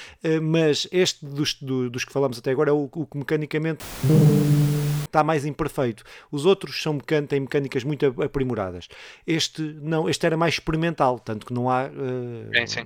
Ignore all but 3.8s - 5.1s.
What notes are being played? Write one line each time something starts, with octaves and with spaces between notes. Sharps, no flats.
C3
D#3
G3
D3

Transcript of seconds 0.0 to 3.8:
Uh, mas este dos, do, dos que falámos até agora é o, o, que mecanicamente